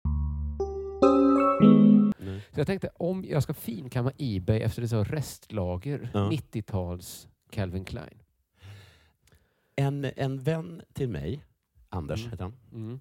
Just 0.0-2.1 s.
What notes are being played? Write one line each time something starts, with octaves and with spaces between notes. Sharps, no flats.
D2
G4
C#4 G4 C5 D#6 E6
C#5 C#6 E6
D#3 G#3 B3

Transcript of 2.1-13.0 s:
Nej. Så jag tänkte om jag ska finkamma Ebay efter det så restlager, Ja. 90-tals Calvin Klein. En, en vän till mig, Anders Mm. heter han, Mm.